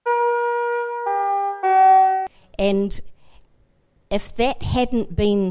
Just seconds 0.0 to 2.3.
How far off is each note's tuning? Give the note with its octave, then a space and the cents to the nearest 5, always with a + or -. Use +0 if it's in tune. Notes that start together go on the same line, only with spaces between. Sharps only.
A#4 +40
G4 +30
F#4 +45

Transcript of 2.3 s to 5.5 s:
And if that hadn't been